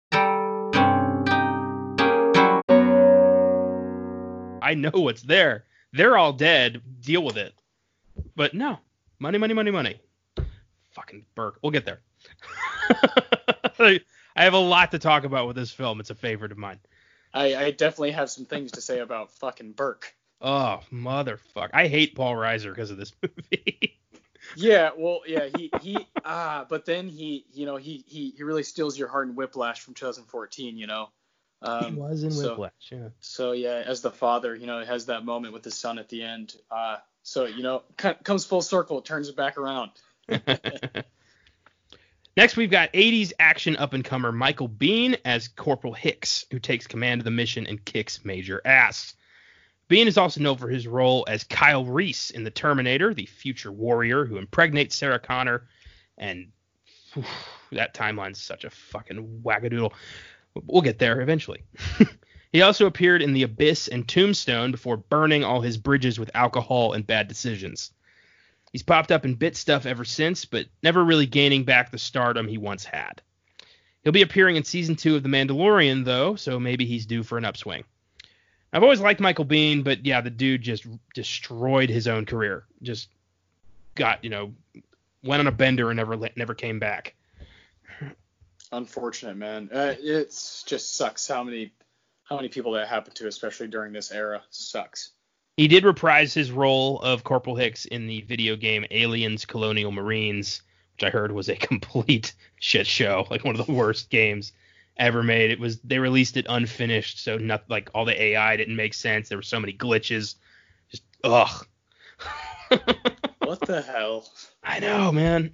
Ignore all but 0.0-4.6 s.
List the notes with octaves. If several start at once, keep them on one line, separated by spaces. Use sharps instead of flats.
G3 A4 G5 A#5
G2 C3 C4 C#4
D#4 G4
A#3 C#4 G4 G#4
F#3 G3 C#4 E4 F#4 C5
F#2 F#3 B3 C#5 A#5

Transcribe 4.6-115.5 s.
I know what's there. They're all dead. Deal with it." But no, money, money, money, money. Fucking Burke. We'll get there. I have a lot to talk about with this film. It's a favorite of mine. I, I definitely have some things to say about fucking Burke. Oh motherfucker! I hate Paul Reiser because of this movie. Yeah, well, yeah, he he ah, but then he, you know, he he he really steals your heart in Whiplash from 2014, you know. Um, he was in so- Whiplash. Yeah. So yeah, as the father, you know, has that moment with his son at the end. Uh, so you know, co- comes full circle, turns it back around. Next, we've got 80s action up and comer Michael Biehn as Corporal Hicks, who takes command of the mission and kicks major ass. Biehn is also known for his role as Kyle Reese in The Terminator, the future warrior who impregnates Sarah Connor, and whew, that timeline's such a fucking wackadoodle. We'll get there eventually. he also appeared in The Abyss and Tombstone before burning all his bridges with alcohol and bad decisions. He's popped up in bit stuff ever since, but never really gaining back the stardom he once had. He'll be appearing in season two of The Mandalorian, though, so maybe he's due for an upswing. I've always liked Michael Biehn, but yeah, the dude just destroyed his own career. Just got, you know, went on a bender and never never came back. Unfortunate, man. Uh, it's just sucks how many how many people that happened to, especially during this era. Sucks. He did reprise his role of Corporal Hicks in the video game Aliens Colonial Marines, which I heard was a complete shit show, like one of the worst games ever made. It was they released it unfinished, so not like all the AI didn't make sense. There were so many glitches. Just ugh. What the hell? I know, man.